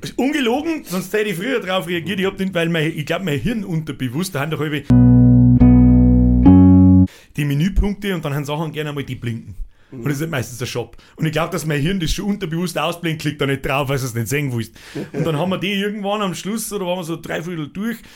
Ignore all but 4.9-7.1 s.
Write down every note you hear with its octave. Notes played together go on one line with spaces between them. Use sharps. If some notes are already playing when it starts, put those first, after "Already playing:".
Already playing: B1 B2 B3
B1 B2 B3
F#2 F#3 C#4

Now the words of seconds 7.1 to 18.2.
die Menüpunkte und dann haben Sachen gerne einmal die blinken. Und das ist meistens der Shop. Und ich glaube, dass mein Hirn das schon unterbewusst ausblinkt, klickt da nicht drauf, weil es es nicht sehen willst. Und dann haben wir die irgendwann am Schluss, oder waren wir so drei Viertel durch,